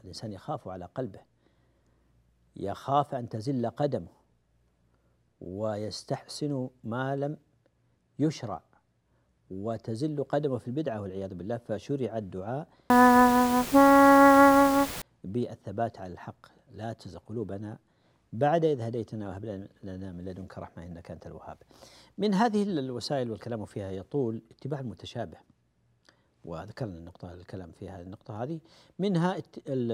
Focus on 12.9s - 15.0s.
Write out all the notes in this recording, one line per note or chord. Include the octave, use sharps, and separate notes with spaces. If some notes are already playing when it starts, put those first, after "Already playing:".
Already playing: B3
C#4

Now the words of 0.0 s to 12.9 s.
الإنسان يخاف على قلبه. يخاف أن تزل قدمه. ويستحسن ما لم يشرع. وتزل قدمه في البدعة والعياذ بالله فشرع الدعاء